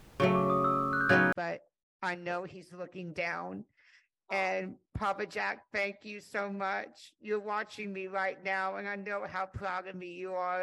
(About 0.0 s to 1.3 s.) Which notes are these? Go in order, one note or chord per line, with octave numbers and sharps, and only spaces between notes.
C#3 F#3 A3 C#6
D6
D#6
E6
F#6
G6
C#3 F#3 B3 D#4 F#6 G#6